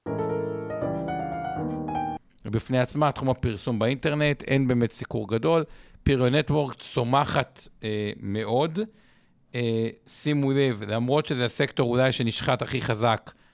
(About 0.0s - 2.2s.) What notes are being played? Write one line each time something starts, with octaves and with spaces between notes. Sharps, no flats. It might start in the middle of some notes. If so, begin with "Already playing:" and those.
A2 E3 G#3 C#4 E4 A#4
A4
A#4
D#5
C#2 C#3 E3 G3 D5
F#5
F5
F5
F#5
D#2 D#3 G3 B3 D#4
G#5
G5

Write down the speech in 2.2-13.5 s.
בפני עצמה, תחום הפרסום באינטרנט, אין באמת סיקור גדול. פיריו נטוורק צומחת אה, מאוד. אה, שימו לב, למרות שזה הסקטור אולי שנשחט הכי חזק,